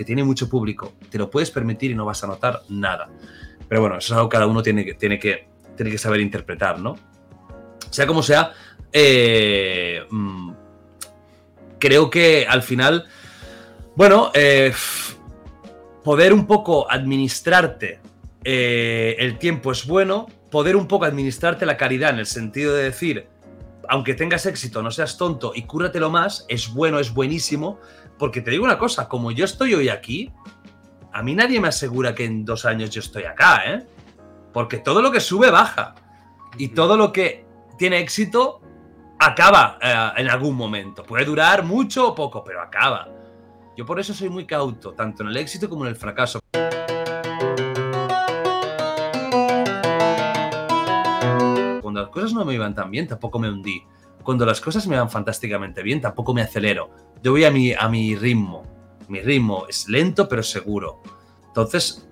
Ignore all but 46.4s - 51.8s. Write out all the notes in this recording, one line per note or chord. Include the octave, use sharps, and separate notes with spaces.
E3
E3
E3
E3
E3
C3
C3
C3
F#4
F#4
E3
F#4
D#3
D#4
D#3
C4
B3
E3
G3
E3
A3
D#3
D#3
D#3
E4
F#3
E4
B2
B3
G3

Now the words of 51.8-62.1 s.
Cuando las cosas no me iban tan bien, tampoco me hundí cuando las cosas me van fantásticamente bien, tampoco me acelero. Yo voy a mi, a mi ritmo. Mi ritmo es lento pero seguro. Entonces,